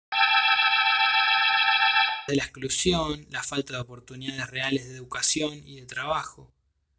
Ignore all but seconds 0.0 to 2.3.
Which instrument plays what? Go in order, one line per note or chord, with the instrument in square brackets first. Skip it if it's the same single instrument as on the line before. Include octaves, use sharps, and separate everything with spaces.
[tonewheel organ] G5 A5 E6 G#6